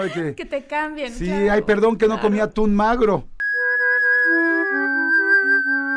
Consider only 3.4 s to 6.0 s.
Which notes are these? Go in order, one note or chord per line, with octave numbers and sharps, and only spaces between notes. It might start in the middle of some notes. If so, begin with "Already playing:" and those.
Already playing: G#6
B4
B4
B4
E4
G4
C#4 G6
E4
G4
C#4
C#4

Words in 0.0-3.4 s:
De que, Que te cambien. sí, claro, ay, perdón que no claro. comía atún magro.